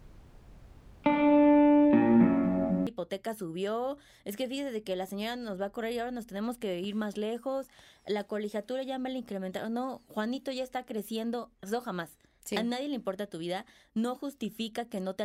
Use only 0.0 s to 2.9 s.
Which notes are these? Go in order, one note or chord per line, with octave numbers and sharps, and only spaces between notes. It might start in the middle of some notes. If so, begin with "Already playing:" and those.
D4
A#2
F#2